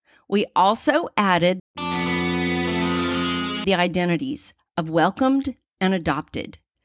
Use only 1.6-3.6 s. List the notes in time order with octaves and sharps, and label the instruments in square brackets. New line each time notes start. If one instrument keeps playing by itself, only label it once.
[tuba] F2 [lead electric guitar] D4
[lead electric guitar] B3
B3
A3
G#3
F3
G#3